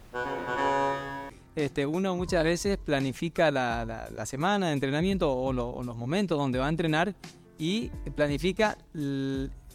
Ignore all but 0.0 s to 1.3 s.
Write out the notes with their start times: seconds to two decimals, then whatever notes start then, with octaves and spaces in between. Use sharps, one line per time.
0.14 B2
0.25 C#3
0.35 F2
0.46 B2
0.56 C#3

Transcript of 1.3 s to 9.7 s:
este, uno muchas veces planifica la, la, semana de entrenamiento o, o, los momentos donde va a entrenar y planifica el